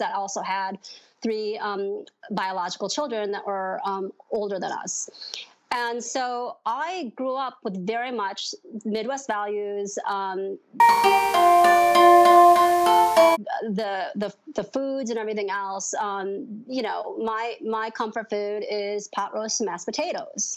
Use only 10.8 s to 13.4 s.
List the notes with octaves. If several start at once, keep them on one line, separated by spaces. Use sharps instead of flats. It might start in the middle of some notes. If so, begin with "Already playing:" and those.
Already playing: A#4
C#6
G4
F4
D5
F4
F4
F4
A4
E4 C#6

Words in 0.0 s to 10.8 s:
that also had three um, biological children that were um, older than us. And so I grew up with very much Midwest values, um,